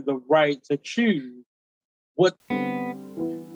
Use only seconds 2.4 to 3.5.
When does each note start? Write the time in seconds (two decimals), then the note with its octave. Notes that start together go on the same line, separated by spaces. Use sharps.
2.50 D3 G3 B3 C4
3.17 E3 B3 E4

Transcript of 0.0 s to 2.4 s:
the right to choose what